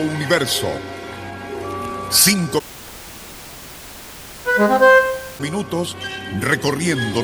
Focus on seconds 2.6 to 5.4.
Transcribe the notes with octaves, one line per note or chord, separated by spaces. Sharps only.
B4
G#3
C4
C5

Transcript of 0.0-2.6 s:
universo. Cinco